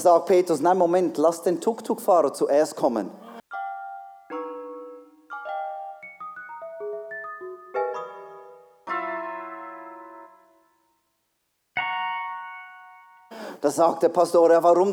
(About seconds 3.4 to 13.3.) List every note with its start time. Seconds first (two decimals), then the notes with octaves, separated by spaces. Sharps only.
3.51 F5 G5 D6 F6
4.30 D4 D#4 B4 A#5 C#6 E6
5.30 G#5 D6 F6
5.45 D#5 F5 G5
6.03 C#7
6.20 D#6
6.36 F#6
6.49 A#5
6.62 E5
6.80 G#4
6.93 E5
7.11 A6
7.24 D#6
7.41 F#4
7.74 G4 A#4 B4 D#5 E5 G#5
7.93 D5 B5 C#6 D#6
8.87 F#3 E4 F4 E5
11.77 F#5 A#5 C#6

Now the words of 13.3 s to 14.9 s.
Da sagt der Pastor, ja, warum